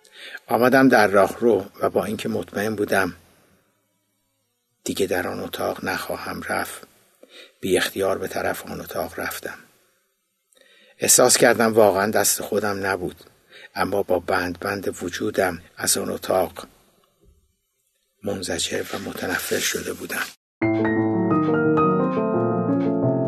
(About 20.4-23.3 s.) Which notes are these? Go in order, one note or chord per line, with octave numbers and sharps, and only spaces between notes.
A2 C7
A3
A#6
A2
F#3
D#3 D#6
A#3
F6
D#3
D#6
F#3
C4
A3
A#2
F3
C#4
A3
C3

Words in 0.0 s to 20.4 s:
آمدم در راه رو و با اینکه مطمئن بودم دیگه در آن اتاق نخواهم رفت بی اختیار به طرف آن اتاق رفتم. احساس کردم واقعا دست خودم نبود اما با بند بند وجودم از آن اتاق منزجر و متنفر شده بودم.